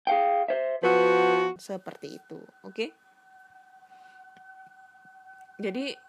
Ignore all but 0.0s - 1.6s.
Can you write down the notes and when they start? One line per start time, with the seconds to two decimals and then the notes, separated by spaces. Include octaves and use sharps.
0.07 G#4 F5 G5
0.48 C5 E5
0.83 F3 B3 F#4 B4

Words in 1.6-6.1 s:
Seperti itu oke? Okay? jadi